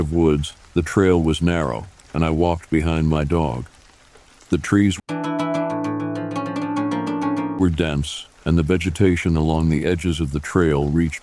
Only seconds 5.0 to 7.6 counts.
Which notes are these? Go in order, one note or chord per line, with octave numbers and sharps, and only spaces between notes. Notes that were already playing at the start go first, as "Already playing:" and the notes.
E3 D4
E3 E4
E3 E4
E3 D4
A2
A2
E3
F3
F3 C#4
F3
D4
F3
A2 C#4
F3 A#3
A2 D4
A2 C#4
F3 A#3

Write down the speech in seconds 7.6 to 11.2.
were dense, and the vegetation along the edges of the trail reached